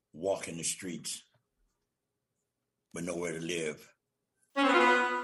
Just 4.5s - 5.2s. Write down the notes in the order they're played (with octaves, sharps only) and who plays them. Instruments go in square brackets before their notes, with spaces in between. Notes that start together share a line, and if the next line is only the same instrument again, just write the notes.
[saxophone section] C#4
C4
B3
F4
B3